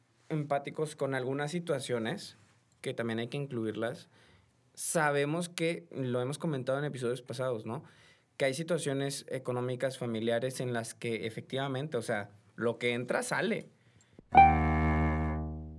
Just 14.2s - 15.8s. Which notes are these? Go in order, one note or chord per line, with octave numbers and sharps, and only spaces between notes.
D#2 F#5 G5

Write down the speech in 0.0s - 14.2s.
empáticos con algunas situaciones que también hay que incluirlas. Sabemos que, lo hemos comentado en episodios pasados, ¿no? Que hay situaciones económicas, familiares en las que efectivamente, o sea, lo que entra sale,